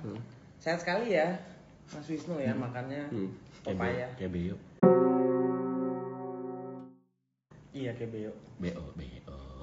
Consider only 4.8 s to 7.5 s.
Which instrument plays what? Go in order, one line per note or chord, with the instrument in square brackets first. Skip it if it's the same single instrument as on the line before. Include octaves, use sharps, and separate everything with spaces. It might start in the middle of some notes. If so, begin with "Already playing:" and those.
[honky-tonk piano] C3 F#3 C4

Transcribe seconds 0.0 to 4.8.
Hmm. Sehat sekali ya, Mas Wisnu ya makannya Hmm. papaya. Kayak Beo.